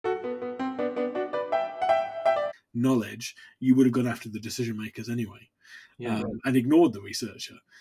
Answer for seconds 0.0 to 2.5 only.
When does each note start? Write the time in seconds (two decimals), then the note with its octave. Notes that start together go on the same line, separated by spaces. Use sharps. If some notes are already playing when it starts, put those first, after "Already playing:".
0.04 F#4 A4
0.24 B3
0.42 B3
0.59 C4
0.79 B3 D4
0.96 B3 D4
1.15 D4 F#4
1.33 B4 D5
1.52 E5 G5
1.82 F#5
1.89 E5 G5
2.26 E5 G5
2.36 D5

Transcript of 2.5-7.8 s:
knowledge, you would have gone after the decision makers anyway, Yeah. um, and ignored the researcher.